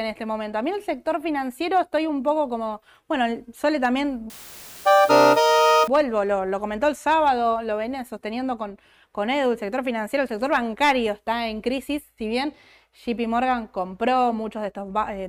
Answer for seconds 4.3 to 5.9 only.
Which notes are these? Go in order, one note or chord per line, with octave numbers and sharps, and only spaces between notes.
D5 G5
C3 D4 A#4 D#6 F6
A#4 D#5 D#6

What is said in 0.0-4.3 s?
en este momento. A mí el sector financiero estoy un poco como, bueno, Sole también